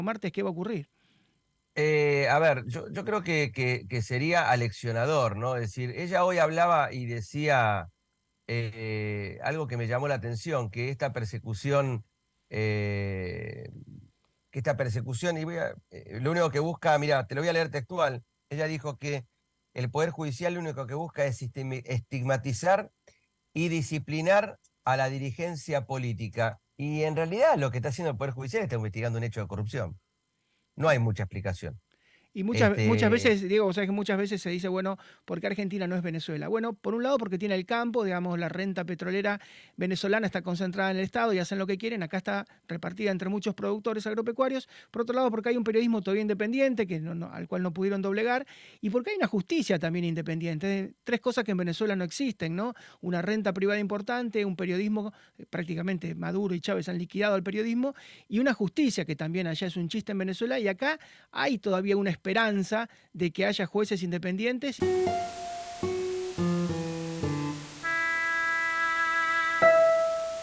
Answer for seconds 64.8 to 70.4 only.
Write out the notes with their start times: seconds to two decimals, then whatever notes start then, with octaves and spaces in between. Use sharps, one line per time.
64.82 F#4
65.07 F5
65.83 F#4
66.38 F3
66.69 E3
67.23 D3
67.85 E4
69.62 E5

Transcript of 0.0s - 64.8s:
martes qué va a ocurrir. Eh, a ver, yo, creo que, que, sería aleccionador, ¿no? Es decir, ella hoy hablaba y decía eh, algo que me llamó la atención, que esta persecución eh, que esta persecución, y eh, lo único que busca, mira, te lo voy a leer textual, ella dijo que el Poder Judicial lo único que busca es estigmatizar y disciplinar a la dirigencia política. Y en realidad lo que está haciendo el Poder Judicial está investigando un hecho de corrupción. No hay mucha explicación. Y muchas, muchas este veces, Diego, sabes que muchas veces se dice, bueno, ¿por qué Argentina no es Venezuela? Bueno, por un lado porque tiene el campo, digamos, la renta petrolera venezolana está concentrada en el Estado y hacen lo que quieren, acá está repartida entre muchos productores agropecuarios, por otro lado porque hay un periodismo todavía independiente que al cual no pudieron doblegar, y porque hay una justicia también independiente. Tres cosas que en Venezuela no existen, ¿no? Una renta privada importante, un periodismo, eh, prácticamente Maduro y Chávez han liquidado al periodismo, y una justicia que también allá es un chiste en Venezuela, y acá hay todavía una esperanza de que haya jueces independientes